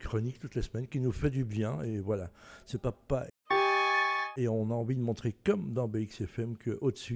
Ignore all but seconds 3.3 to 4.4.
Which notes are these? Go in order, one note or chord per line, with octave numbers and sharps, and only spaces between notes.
G4 D#5 G#5 C#6 A6